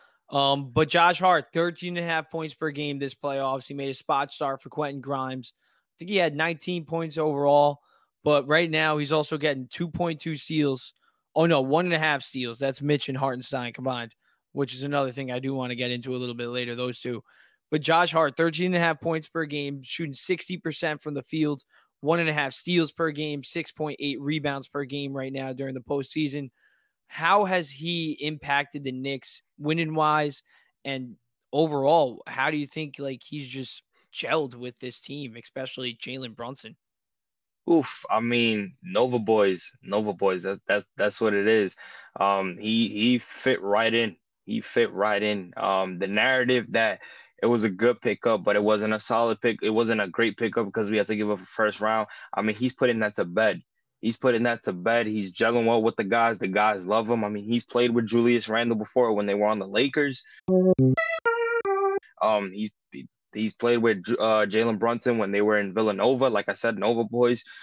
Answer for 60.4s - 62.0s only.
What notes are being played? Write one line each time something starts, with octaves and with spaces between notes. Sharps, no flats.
F#3
C3
E5
A#4
G4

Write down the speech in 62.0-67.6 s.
Um, he's he's played with uh, Jalen Brunson when they were in Villanova. Like I said, Nova boys.